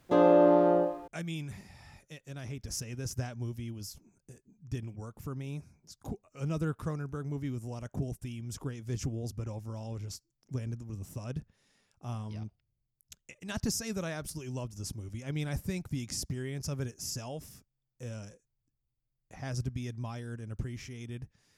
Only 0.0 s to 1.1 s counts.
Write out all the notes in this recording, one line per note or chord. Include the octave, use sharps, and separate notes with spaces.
F3 D4 G#4 C5